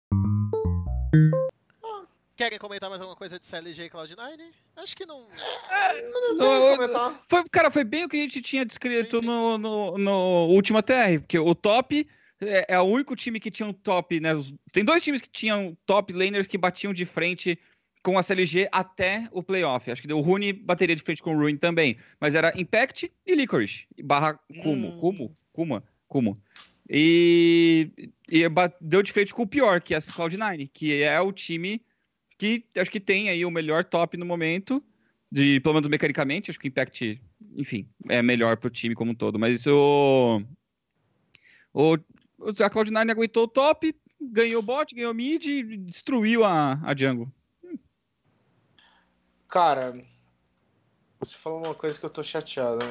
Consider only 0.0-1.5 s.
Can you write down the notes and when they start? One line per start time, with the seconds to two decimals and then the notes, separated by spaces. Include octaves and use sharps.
0.12 G2
0.25 G#2
0.53 A4
0.65 F2
0.86 B1
1.13 D#3
1.33 C5